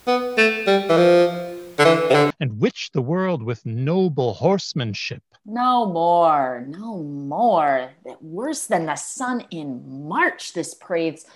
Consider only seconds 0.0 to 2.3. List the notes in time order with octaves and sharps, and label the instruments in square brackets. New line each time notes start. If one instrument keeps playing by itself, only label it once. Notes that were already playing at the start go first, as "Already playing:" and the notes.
[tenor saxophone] B3
A3
G3
E3
F3
D3
E3
C3
D3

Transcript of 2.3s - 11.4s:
and witch the world with noble horsemanship. No more, no more. That worse than the sun in March, this praise